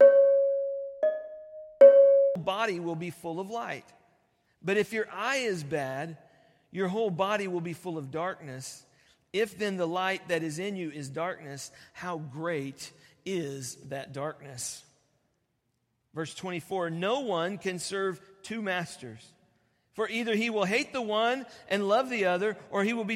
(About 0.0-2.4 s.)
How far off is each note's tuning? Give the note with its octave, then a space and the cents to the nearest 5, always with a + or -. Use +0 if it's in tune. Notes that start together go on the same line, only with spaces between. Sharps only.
C#5 -10
D#5 -10
C#5 -10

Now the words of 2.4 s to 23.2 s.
body will be full of light. But if your eye is bad, your whole body will be full of darkness. If then the light that is in you is darkness, how great is that darkness? Verse 24 No one can serve two masters. For either he will hate the one and love the other, or he will be